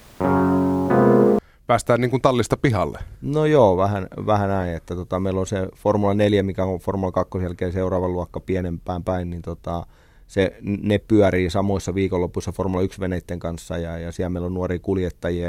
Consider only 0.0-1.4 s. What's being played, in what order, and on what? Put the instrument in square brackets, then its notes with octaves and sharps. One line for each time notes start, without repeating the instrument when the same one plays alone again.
[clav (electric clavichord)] F#2 C#3
[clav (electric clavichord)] C3 B3 [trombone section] G#3 A#3 F4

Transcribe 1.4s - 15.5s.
Päästään niin kuin tallista pihalle? No joo, vähän, vähän näin, että tota, meillä on se Formula 4, mikä on Formula 2 jälkeen seuraava luokka pienempään päin, niin tota, se, ne pyörii samoissa viikonlopuissa Formula 1-veneiden kanssa ja, ja siellä meillä on nuoria kuljettajia